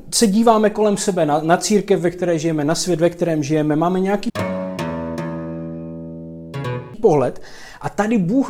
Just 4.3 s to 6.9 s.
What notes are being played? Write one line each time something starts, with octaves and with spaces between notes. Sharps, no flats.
G#2
F#2
E2
E2
C#3
B2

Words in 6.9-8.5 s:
pohled a tady Bůh